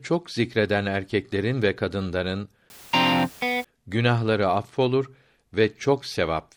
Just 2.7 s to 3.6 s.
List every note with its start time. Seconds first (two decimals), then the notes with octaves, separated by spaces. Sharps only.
2.94 F2 C3 C4 D4 F4 A#5
3.42 B3